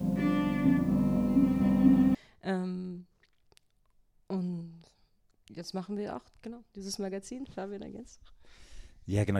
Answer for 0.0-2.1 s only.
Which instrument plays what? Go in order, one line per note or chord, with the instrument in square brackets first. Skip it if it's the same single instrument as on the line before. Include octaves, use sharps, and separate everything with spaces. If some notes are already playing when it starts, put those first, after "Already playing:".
Already playing: [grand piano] G1 F2 F3
[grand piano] F3 [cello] D4
[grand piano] G1
F2
[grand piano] G1 [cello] C4
[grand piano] G1
F2
G1
F2